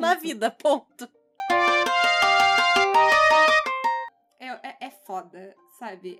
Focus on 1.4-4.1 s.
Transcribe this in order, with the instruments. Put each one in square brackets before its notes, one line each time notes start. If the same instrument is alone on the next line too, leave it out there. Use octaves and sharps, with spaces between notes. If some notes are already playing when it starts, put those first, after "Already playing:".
Already playing: [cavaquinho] G5
[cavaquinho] F4 [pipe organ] D5
[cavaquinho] C5
[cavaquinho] C5 [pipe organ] F5
[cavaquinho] D#5
G4
G5
C5
G4
[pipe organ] D#5 [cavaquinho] A#5
[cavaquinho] D5
A#5
D6
C5
A#5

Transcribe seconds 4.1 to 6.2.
É, é, é foda, sabe?